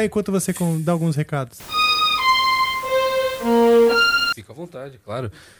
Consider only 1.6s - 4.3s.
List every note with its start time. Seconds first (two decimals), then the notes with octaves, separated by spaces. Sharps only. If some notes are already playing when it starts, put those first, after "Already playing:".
1.73 D#6
2.22 C6
2.87 C5
3.43 A#3
3.93 F6